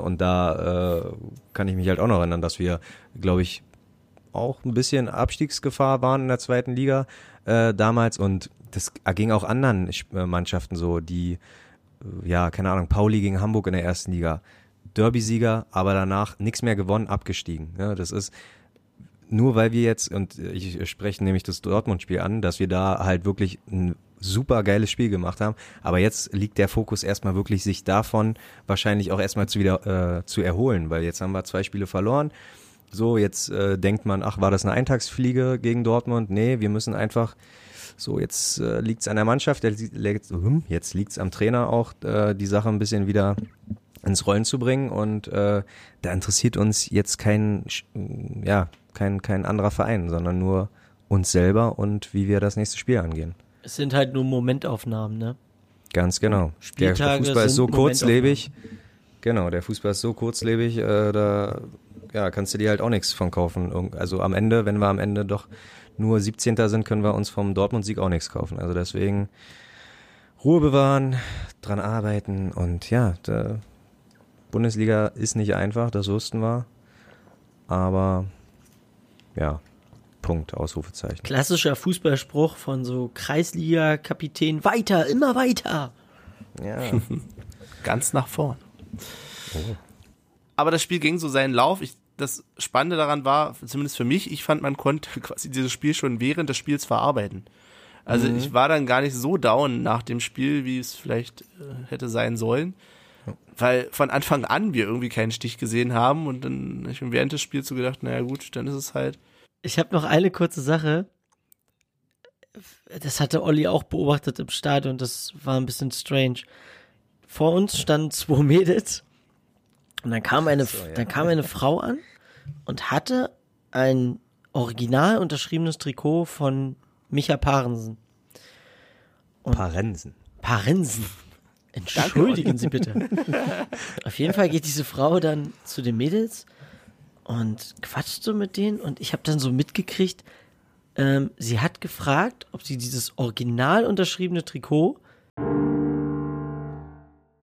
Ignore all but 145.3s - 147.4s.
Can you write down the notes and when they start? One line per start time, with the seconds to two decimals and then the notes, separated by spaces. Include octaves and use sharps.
145.37 D2 D3 G3 A#3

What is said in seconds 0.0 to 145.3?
Und da äh, kann ich mich halt auch noch erinnern, dass wir, glaube ich, auch ein bisschen Abstiegsgefahr waren in der zweiten Liga äh, damals und das ging auch anderen äh, Mannschaften so, die, ja, keine Ahnung, Pauli gegen Hamburg in der ersten Liga. Derby-Sieger, aber danach nichts mehr gewonnen, abgestiegen. Ja, das ist nur weil wir jetzt, und ich spreche nämlich das Dortmund-Spiel an, dass wir da halt wirklich ein super geiles Spiel gemacht haben. Aber jetzt liegt der Fokus erstmal wirklich, sich davon wahrscheinlich auch erstmal zu wieder äh, zu erholen, weil jetzt haben wir zwei Spiele verloren. So, jetzt äh, denkt man, ach, war das eine Eintagsfliege gegen Dortmund? Nee, wir müssen einfach so, jetzt äh, liegt es an der Mannschaft, jetzt liegt es am Trainer auch, äh, die Sache ein bisschen wieder ins Rollen zu bringen und äh, da interessiert uns jetzt kein, ja, kein, kein anderer Verein, sondern nur uns selber und wie wir das nächste Spiel angehen. Es sind halt nur Momentaufnahmen, ne? Ganz genau. Der, der Fußball ist so kurzlebig. Genau, der Fußball ist so kurzlebig, äh, da ja, kannst du dir halt auch nichts von kaufen. Also am Ende, wenn wir am Ende doch nur 17. sind, können wir uns vom Dortmund-Sieg auch nichts kaufen. Also deswegen Ruhe bewahren, dran arbeiten und ja, Bundesliga ist nicht einfach, das wussten wir. Aber ja, Punkt, Ausrufezeichen. Klassischer Fußballspruch von so Kreisliga-Kapitän, weiter, immer weiter. Ja. Ganz nach vorn. Oh. Aber das Spiel ging so seinen Lauf. Ich, das Spannende daran war, zumindest für mich, ich fand, man konnte quasi dieses Spiel schon während des Spiels verarbeiten. Also mhm. ich war dann gar nicht so down nach dem Spiel, wie es vielleicht äh, hätte sein sollen. Weil von Anfang an wir irgendwie keinen Stich gesehen haben und dann ich mir während des Spiels so gedacht, naja gut, dann ist es halt. Ich habe noch eine kurze Sache. Das hatte Olli auch beobachtet im Stadion, das war ein bisschen strange. Vor uns standen zwei Mädels und dann kam eine, so, ja. dann kam eine Frau an und hatte ein original unterschriebenes Trikot von Micha Parensen. Und Parensen. Parensen. Entschuldigen Sie bitte. Auf jeden Fall geht diese Frau dann zu den Mädels und quatscht so mit denen und ich habe dann so mitgekriegt, ähm, sie hat gefragt, ob sie dieses original unterschriebene Trikot